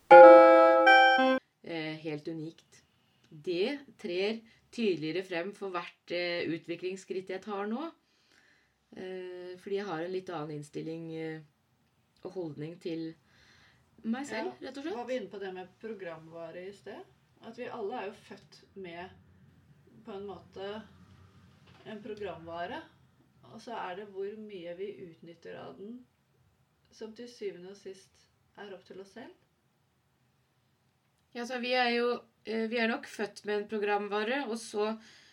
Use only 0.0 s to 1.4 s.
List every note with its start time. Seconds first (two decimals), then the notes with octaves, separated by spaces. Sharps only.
0.11 F4 C5 G#5
0.23 E4
0.86 G5
1.18 C4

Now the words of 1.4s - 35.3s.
eh, helt unikt. Det trer tydeligere frem for hvert utviklingsskritt jeg tar nå. Fordi jeg har en litt annen innstilling og holdning til meg selv, Ja, rett og slett. Var vi inne på det med programvare i sted? At vi alle er jo født med på en måte en programvare. Og så er det hvor mye vi utnytter av den, som til syvende og sist er opp til oss selv. Ja, så vi er jo eh, Vi er nok født med en programvare, og så